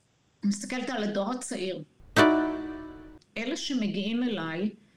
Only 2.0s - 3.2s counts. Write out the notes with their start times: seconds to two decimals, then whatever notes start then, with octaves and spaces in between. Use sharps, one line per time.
2.16 D#4 E4 F#4 D5